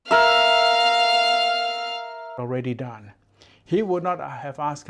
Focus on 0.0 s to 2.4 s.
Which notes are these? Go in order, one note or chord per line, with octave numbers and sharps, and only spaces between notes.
A#4 E5 F5 F6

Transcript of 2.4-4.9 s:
already done. He would not have asked